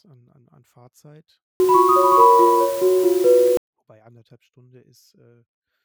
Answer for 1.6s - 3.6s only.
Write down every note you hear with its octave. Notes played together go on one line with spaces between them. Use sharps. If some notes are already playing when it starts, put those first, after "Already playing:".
Already playing: F#4
B5
F4 C#6
D#6
C#5
B5
C#6
A#4 B5
F4
C#5
F#4
F4
B4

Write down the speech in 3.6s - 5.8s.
wobei anderthalb Stunde ist äh,